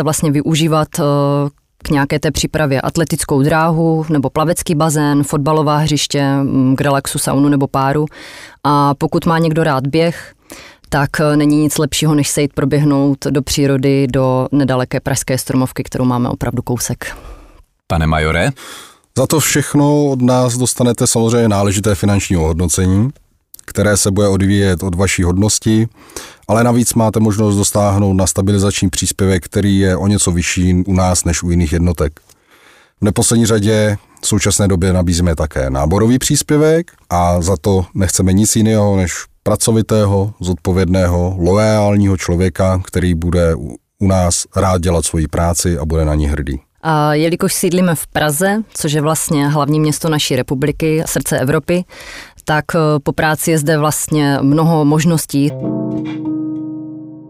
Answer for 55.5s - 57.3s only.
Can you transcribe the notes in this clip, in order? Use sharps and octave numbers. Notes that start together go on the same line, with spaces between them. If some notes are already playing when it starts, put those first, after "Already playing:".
Already playing: C3
D#3 F#3 A3 D#4
D#3
D#4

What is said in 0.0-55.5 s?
vlastně využívat k nějaké té přípravě atletickou dráhu nebo plavecký bazén, fotbalová hřiště, mm, k relaxu saunu nebo páru. A pokud má někdo rád běh, tak e, není nic lepšího, než se jít proběhnout do přírody, do nedaleké pražské stromovky, kterou máme opravdu kousek. Pane majore? Za to všechno od nás dostanete samozřejmě náležité finanční ohodnocení, které se bude odvíjet od vaší hodnosti, ale navíc máte možnost dostáhnout na stabilizační příspěvek, který je o něco vyšší u nás než u jiných jednotek. V neposlední řadě v současné době nabízíme také náborový příspěvek a za to nechceme nic jiného než pracovitého, zodpovědného, loajálního člověka, který bude u nás rád dělat svoji práci a bude na ní hrdý. A jelikož sídlíme v Praze, což je vlastně hlavní město naší republiky, srdce Evropy, tak eh, po práci je zde vlastně mnoho možností